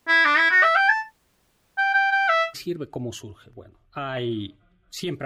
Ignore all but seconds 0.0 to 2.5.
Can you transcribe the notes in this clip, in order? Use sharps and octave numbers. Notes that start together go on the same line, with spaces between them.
E4
D4
E4
F#4
E5
G5
A5
G5
G5
G5
E5